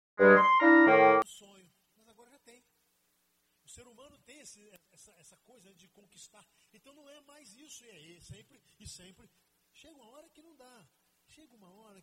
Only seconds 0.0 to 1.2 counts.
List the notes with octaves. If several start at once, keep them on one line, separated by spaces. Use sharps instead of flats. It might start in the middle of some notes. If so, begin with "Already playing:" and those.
G2 G3 G#3
C6
D4 E4 F5 A#5
A2 D#3 A#3